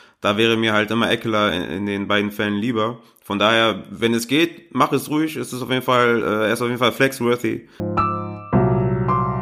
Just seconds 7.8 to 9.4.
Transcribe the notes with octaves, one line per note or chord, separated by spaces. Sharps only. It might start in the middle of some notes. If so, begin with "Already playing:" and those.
Already playing: G#2 F3
D6 E6
C2 A#2 F#3
C6 D6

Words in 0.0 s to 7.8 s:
Da wäre mir halt immer Eckler in, in den beiden Fällen lieber. Von daher, wenn es geht, mach es ruhig. Es ist auf jeden Fall, äh, er ist auf jeden Fall flexworthy.